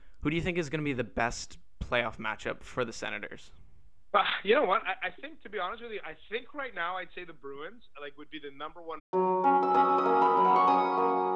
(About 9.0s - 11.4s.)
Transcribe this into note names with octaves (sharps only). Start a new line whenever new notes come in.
F#3
C#4
E6
C#4 D#6
D#6
A#3
B5
F#3
F#5
C#6
C#4 D#6
A#3